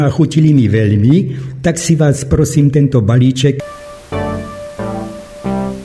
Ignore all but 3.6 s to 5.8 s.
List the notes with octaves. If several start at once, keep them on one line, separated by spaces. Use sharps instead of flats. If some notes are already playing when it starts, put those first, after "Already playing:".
Already playing: D5
G1 F#2 D3 A3 D5
A1 A2 G3
C2 C3 G3